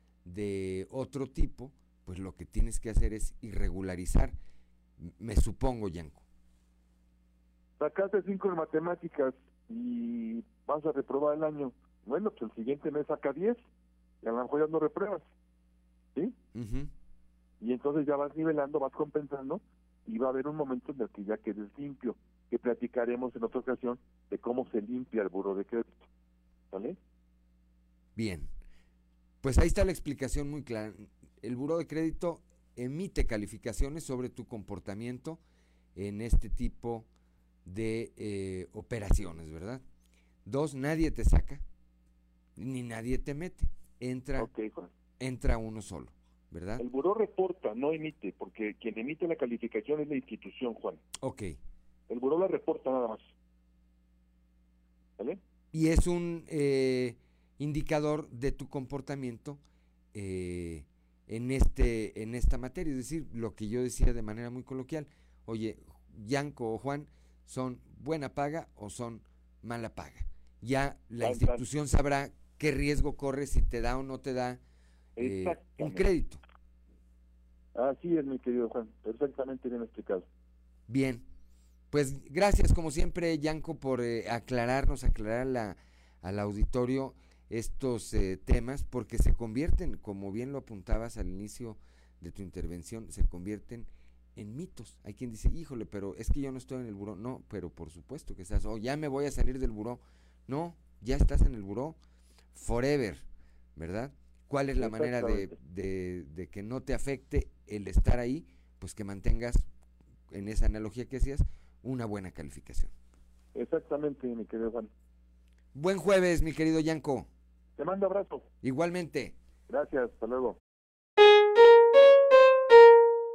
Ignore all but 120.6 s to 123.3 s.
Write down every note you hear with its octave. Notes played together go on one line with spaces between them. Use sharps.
G#4
A#4
C#5
C5
A#4